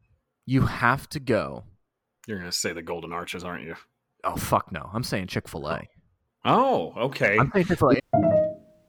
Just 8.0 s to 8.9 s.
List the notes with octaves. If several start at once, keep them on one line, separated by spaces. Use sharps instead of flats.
A1 G#2 F3 F5
E5
D#5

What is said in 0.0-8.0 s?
you have to go. you're gonna say the Golden Arches, aren't you? Oh fuck no! I'm saying Chick Fil A. Oh, okay. I'm saying Chick Fil A.